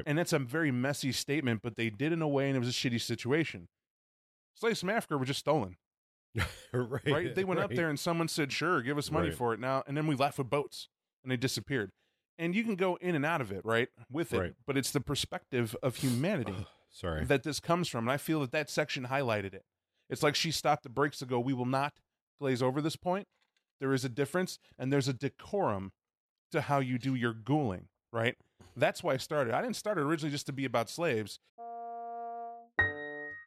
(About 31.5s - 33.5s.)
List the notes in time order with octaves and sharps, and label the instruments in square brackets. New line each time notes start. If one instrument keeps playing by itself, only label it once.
[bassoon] A#3
[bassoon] D3 [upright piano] A#6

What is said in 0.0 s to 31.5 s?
And that's a very messy statement, but they did in a way and it was a shitty situation. Slaves from Africa were just stolen, right. right? They went up there and someone said, sure, give us money Right. for it now. And then we left with boats and they disappeared. And you can go in and out of it, right? With it. Right. But it's the perspective of humanity Sorry. that this comes from. And I feel that that section highlighted it. It's like she stopped the brakes to go, we will not glaze over this point. There is a difference and there's a decorum to how you do your ghouling, right? That's why I started. I didn't start it originally just to be about slaves.